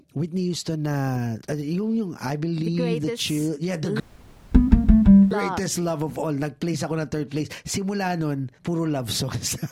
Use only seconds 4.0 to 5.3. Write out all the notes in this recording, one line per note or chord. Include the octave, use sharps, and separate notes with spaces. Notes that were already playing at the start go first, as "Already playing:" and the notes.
B3
A#3
A3
G3